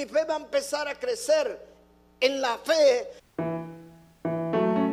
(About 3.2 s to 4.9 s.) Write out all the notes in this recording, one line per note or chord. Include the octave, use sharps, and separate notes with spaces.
E3
E3
F#3 A3
C#4